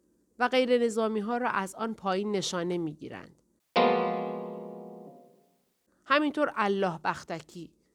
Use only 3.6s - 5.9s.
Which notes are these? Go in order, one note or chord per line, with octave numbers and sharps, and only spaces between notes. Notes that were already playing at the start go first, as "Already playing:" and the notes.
F3 F#3 G#3 A#3 B3 F4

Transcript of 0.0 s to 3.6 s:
و غیر نظامی ها را از آن پایین نشانه می گیرند.